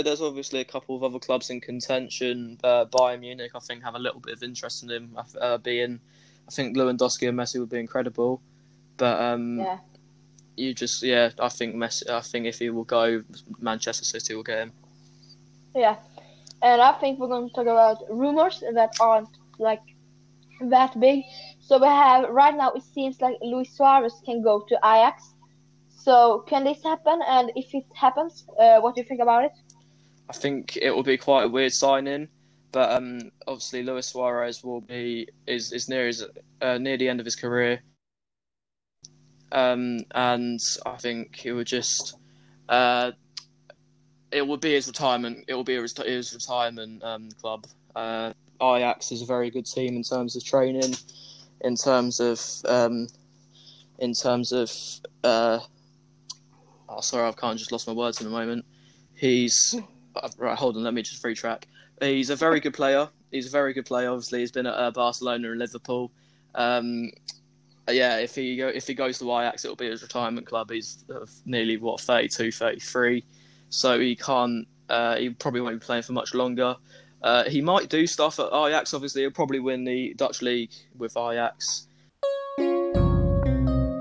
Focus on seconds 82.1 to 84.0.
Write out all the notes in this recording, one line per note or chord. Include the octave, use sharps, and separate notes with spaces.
C#5
C#4 F4 C#5
G#1 E2 G2 C3 F3 C#5
B1 C3 C4
D#5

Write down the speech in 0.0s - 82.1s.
There's obviously a couple of other clubs in contention. Uh, Bayern Munich, I think, have a little bit of interest in him uh, being. I think Lewandowski and Messi would be incredible, but um, yeah. you just yeah. I think Messi. I think if he will go, Manchester City will get him. Yeah. and I think we're going to talk about rumors that aren't like that big. So we have right now. It seems like Luis Suarez can go to Ajax. So can this happen? And if it happens, uh, what do you think about it? I think it will be quite a weird signing, but um, obviously Luis Suarez will be is is near his uh, near the end of his career, um, and I think it would just uh, it will be his retirement. It will be his, his retirement um, club. Uh, Ajax is a very good team in terms of training, in terms of um, in terms of. Uh, oh, sorry, I've kind of just lost my words in a moment. He's uh, right. Hold on, let me just free track. He's a very good player. He's a very good player. Obviously, he's been at uh, Barcelona and Liverpool. Um, yeah, if he go, if he goes to Ajax, it'll be his retirement club. He's uh, nearly what 32, 33 so he can't. Uh, he probably won't be playing for much longer. Uh, he might do stuff at Ajax. Obviously, he'll probably win the Dutch league with Ajax,